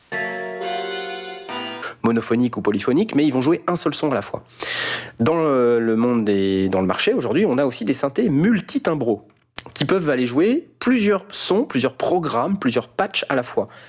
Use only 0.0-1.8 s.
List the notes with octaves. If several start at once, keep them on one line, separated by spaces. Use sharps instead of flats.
F#3 A#3 A4 E5 A6 B6
F4 G4 C5 C#5 F5 F#5
A2 B3 A#5 F6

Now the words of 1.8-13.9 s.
monophonique ou polyphonique, mais ils vont jouer un seul son à la fois. Dans le, monde des, dans le marché, aujourd'hui, on a aussi des synthés multitimbraux qui peuvent aller jouer plusieurs sons, plusieurs programmes, plusieurs patchs à la fois.